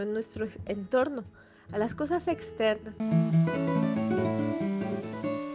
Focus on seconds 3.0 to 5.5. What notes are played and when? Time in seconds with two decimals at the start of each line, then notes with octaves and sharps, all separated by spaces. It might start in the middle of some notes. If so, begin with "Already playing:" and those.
Already playing: A3
3.11 E3
3.33 E3
3.47 B4
3.53 C#4 A4
3.67 B4
3.75 A3
3.83 D5
3.96 A2 C#5
4.10 F#4
4.17 A2
4.25 E4
4.39 D4
4.60 G3
4.81 A2 G4
4.92 G4
5.02 A2 A4
5.13 B4
5.23 D4 C#5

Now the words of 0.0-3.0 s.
en nuestro entorno a las cosas externas